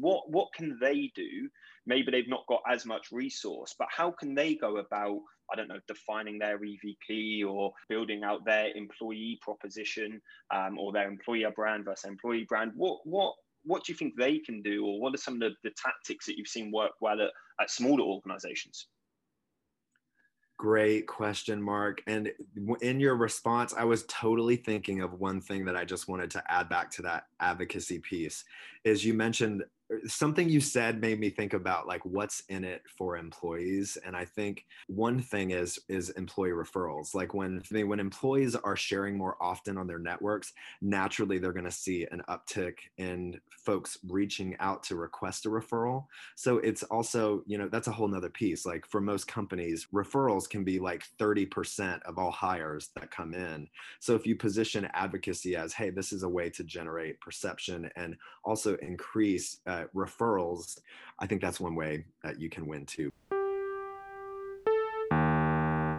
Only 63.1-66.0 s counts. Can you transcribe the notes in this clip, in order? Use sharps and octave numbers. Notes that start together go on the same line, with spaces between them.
G4
A4
D#2